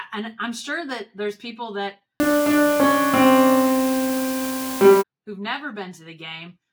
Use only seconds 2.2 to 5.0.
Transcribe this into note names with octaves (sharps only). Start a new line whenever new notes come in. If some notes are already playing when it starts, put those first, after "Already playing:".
Already playing: D4
D4
C#4
C4
G3